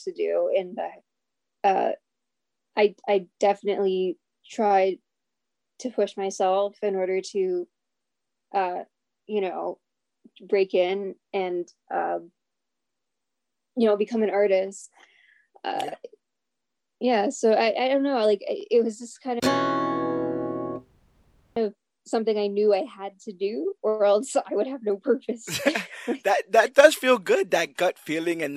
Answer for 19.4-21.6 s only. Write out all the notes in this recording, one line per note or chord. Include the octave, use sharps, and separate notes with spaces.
F2 B2 E3 C#4